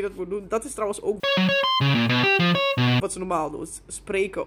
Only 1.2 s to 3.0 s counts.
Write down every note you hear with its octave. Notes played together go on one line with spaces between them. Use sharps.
C#5
F#3
C#5
C6
C#3
A#2
B2
G4
F3
C#5
B2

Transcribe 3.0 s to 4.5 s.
wat ze normaal doet. Spreken